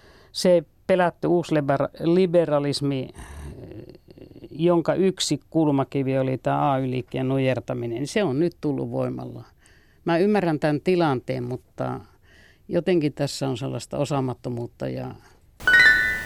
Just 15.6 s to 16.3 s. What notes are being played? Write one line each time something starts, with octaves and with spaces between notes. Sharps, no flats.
F#6
A#6
B6
A6